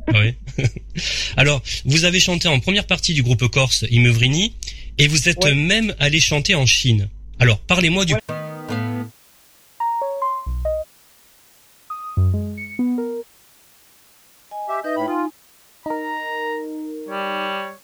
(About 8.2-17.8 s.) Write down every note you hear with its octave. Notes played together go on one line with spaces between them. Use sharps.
D#3 B3
A2 B3 F5
A#5
C#5
C6
B1
D#5
D#6
F#2
G#3
C#7
B3
A#4
D#5 G#5
G4 E5
D#4 B4 D#5 E5 G6
A2 G5 B5
D#4 F4 G#5
D#4 A#4 A#5
G3 C#5